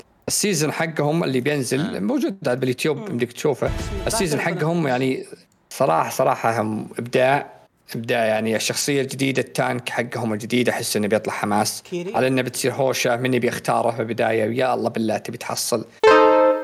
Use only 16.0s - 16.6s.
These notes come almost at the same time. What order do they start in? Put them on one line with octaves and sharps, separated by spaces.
A4 C5 D#4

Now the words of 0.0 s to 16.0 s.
ال season حقهم اللي بينزل آه. موجود باليوتيوب بدك تشوفه. ال season حقهم يعني صراحة صراحة هم إبداع. إبداع يعني الشخصية الجديدة ال tank حقهم الجديد أحس إنه بيطلع حماس. Kiri. على إنه بتصير هوشة من بيختاره في البداية؟ يا الله بالله تبي تحصل.